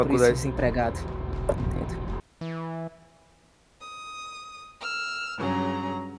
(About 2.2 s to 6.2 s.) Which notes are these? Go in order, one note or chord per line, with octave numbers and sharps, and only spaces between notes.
E3
D#6
E6 F6
G2 C#3 F#3 G#4 A#5